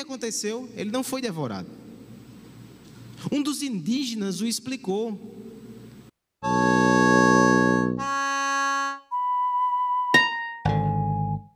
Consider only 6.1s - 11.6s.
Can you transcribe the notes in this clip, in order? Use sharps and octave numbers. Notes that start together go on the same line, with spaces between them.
B1 A4 C#5
C#4
B5
A#5
G#1 D3 G#5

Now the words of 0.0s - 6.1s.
aconteceu? Ele não foi devorado. Um dos indígenas o explicou.